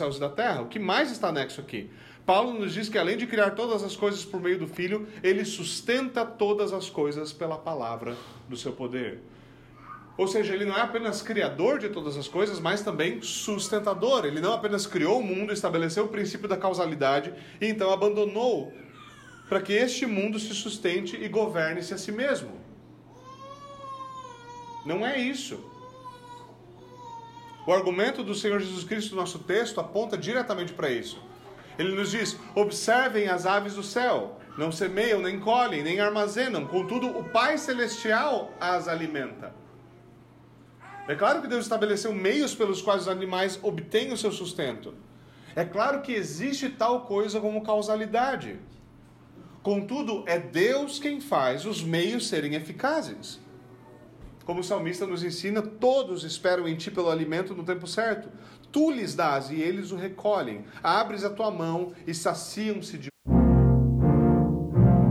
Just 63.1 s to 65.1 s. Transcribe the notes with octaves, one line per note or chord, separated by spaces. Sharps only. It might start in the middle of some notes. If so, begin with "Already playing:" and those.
C2 C3 F3 A#3
D#2 D3 F3 A#3
C2 A#2 F3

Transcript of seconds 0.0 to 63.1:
céus e da terra. O que mais está anexo aqui? Paulo nos diz que além de criar todas as coisas por meio do Filho, ele sustenta todas as coisas pela palavra do seu poder. Ou seja, ele não é apenas criador de todas as coisas, mas também sustentador. Ele não apenas criou o mundo, estabeleceu o princípio da causalidade e então abandonou para que este mundo se sustente e governe-se a si mesmo. Não é isso. O argumento do Senhor Jesus Cristo no nosso texto aponta diretamente para isso. Ele nos diz: observem as aves do céu, não semeiam, nem colhem, nem armazenam, contudo, o Pai Celestial as alimenta. É claro que Deus estabeleceu meios pelos quais os animais obtêm o seu sustento. É claro que existe tal coisa como causalidade. Contudo, é Deus quem faz os meios serem eficazes. Como o salmista nos ensina, todos esperam em ti pelo alimento no tempo certo. Tu lhes dás e eles o recolhem. Abres a tua mão e saciam-se de